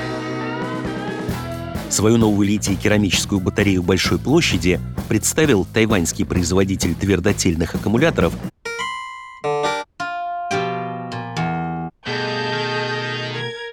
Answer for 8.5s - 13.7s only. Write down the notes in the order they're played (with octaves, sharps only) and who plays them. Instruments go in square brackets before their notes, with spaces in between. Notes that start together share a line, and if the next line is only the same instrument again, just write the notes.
[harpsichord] A#4
B5 C6
D3
D4 G4 A#4
[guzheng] F4
B2 F3 G4 G5
A#2
E2
[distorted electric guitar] G2 [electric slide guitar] B2 A3 [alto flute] G#4 [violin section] D#5 A5 G6
[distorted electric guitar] D#3
[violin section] A#4 G#6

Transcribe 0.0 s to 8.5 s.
Свою новую литий-керамическую батарею большой площади представил тайваньский производитель твердотельных аккумуляторов